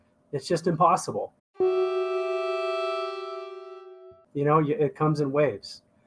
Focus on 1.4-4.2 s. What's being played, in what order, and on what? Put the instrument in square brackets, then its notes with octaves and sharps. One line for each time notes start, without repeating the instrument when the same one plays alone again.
[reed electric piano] F#4 [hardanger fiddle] G4 E5